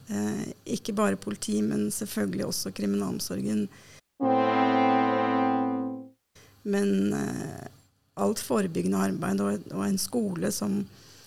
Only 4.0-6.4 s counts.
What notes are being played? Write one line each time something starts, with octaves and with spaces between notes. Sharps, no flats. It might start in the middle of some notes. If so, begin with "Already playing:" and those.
A2 B3 C4